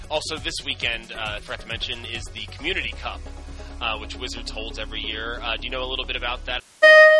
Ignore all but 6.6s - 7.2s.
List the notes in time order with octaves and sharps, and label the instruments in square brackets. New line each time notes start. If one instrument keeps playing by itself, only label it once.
[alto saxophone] D#5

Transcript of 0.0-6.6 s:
Also, this weekend, uh, I forgot to mention, is the Community Cup, uh, which Wizards holds every year. Uh, do you know a little bit about that?